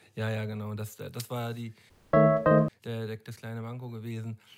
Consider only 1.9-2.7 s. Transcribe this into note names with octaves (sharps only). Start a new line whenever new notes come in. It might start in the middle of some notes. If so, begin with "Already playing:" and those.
D#3 A3 C#5 E5
D#3 A3 C5 D#5